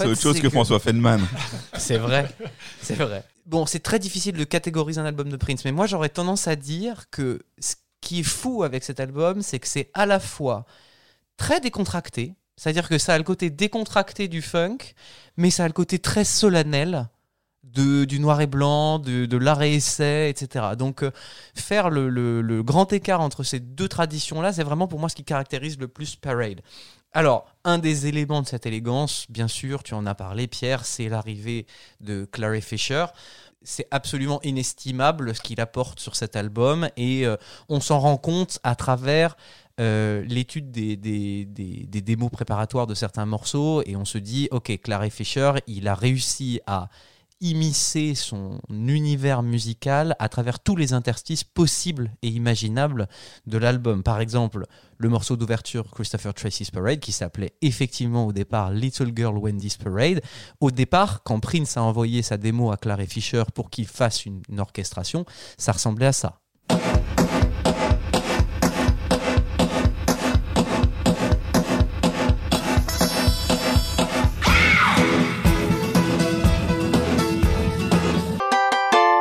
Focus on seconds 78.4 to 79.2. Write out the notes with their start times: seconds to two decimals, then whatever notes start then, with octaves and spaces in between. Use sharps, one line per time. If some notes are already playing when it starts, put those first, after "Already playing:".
Already playing: G4 C5
78.52 G5 B5
78.72 G5 B5
78.92 F4 A4 D5 A5 C6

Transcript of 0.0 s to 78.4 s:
C'est autre chose que, François Feldman. C'est vrai. C'est vrai. Bon, c'est très difficile de catégoriser un album de Prince, mais moi j'aurais tendance à dire que ce qui est fou avec cet album, c'est que c'est à la fois très décontracté, c'est-à-dire que ça a le côté décontracté du funk, mais ça a le côté très solennel de, du noir et blanc, de, de l'arrêt essai, etc. Donc euh, faire le, le- le grand écart entre ces deux traditions-là, c'est vraiment pour moi ce qui caractérise le plus Parade. Alors, un des éléments de cette élégance, bien sûr, tu en as parlé, Pierre, c'est l'arrivée de Clary Fisher. C'est absolument inestimable ce qu'il apporte sur cet album et euh, on s'en rend compte à travers euh, l'étude des, des, des, des démos préparatoires de certains morceaux et on se dit, ok, Clary Fisher, il a réussi à immiscer son univers musical à travers tous les interstices possibles et imaginables de l'album. Par exemple, le morceau d'ouverture Christopher Tracy's Parade qui s'appelait effectivement au départ Little Girl Wendy's Parade. Au départ, quand Prince a envoyé sa démo à Clary Fisher pour qu'il fasse une, une orchestration, ça ressemblait à ça.